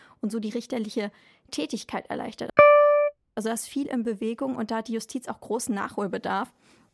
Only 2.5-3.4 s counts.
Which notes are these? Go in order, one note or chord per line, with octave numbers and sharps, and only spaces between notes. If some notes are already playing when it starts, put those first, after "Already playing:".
D5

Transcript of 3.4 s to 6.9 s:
Also da ist viel in Bewegung und da hat die Justiz auch großen Nachholbedarf.